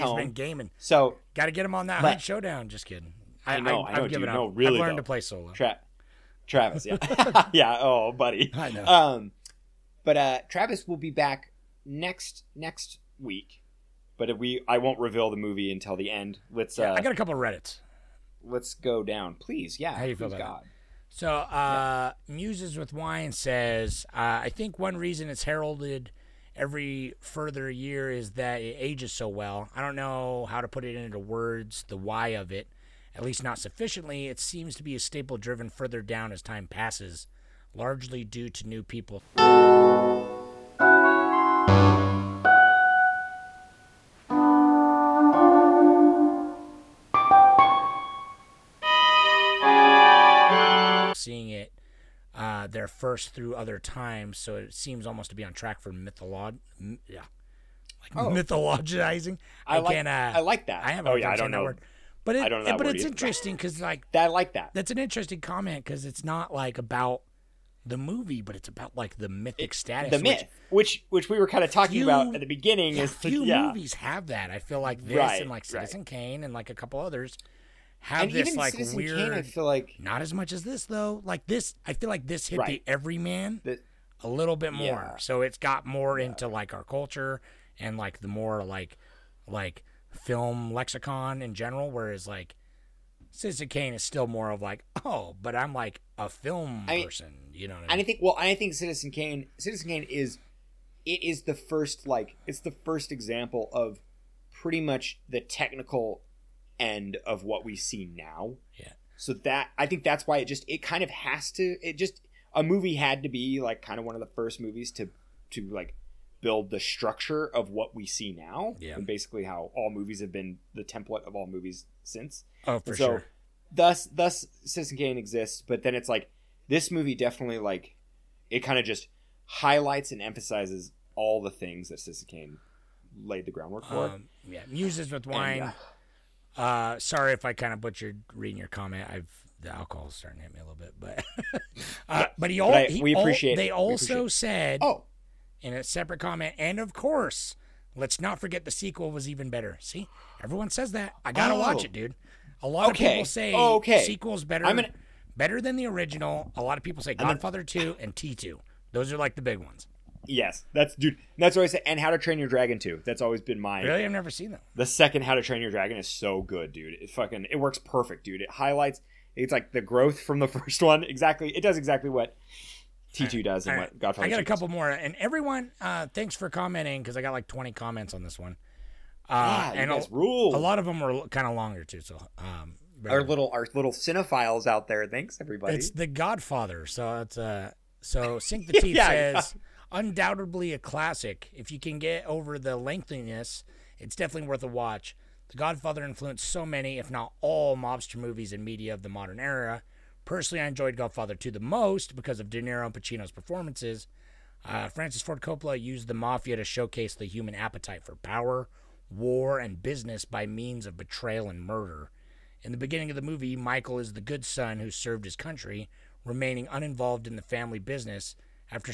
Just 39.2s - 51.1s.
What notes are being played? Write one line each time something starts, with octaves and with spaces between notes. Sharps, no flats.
G#2 B2 F#4 A4
C#4 E4 F#4 F#5
C#5
C6
G2 D4 C#5
F#5
B3 D4
F4 C#5 G5
D6
G5
C#6
D#5 B5
G4
G3 C#4 F#4 G#4 C#5 D5 G#5 B5
G5
F#3 G4 A4 C6 F#6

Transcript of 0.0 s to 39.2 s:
home. been gaming. So Got to get him on that But- Showdown. Just kidding. I know, I I, know, dude. No, really, I've learned though. to play solo. Tra- Travis, yeah, yeah. Oh, buddy. I know. Um, but uh, Travis will be back next next week. But if we, I won't reveal the movie until the end. Let's Yeah, uh, I got a couple of Reddits. let's go down, please. Yeah, How you feel about God. So, uh, Muses with Wine says, uh, I think one reason it's heralded every further year is that it ages so well. I don't know how to put it into words, the why of it, at least not sufficiently. It seems to be a staple driven further down as time passes, largely due to new people